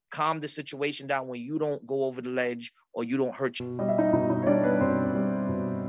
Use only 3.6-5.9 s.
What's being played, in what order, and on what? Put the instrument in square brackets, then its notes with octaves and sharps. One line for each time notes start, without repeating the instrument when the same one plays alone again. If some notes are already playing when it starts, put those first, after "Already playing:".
Already playing: [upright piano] B2
G3 D#5
E5
D#4 D#5
B2 D#4 D#5
D#4 D#5
C#5
G3 D4 D5
B3 B4
B2 C4 C5
G3
B2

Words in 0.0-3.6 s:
calm the situation down when you don't go over the ledge or you don't hurt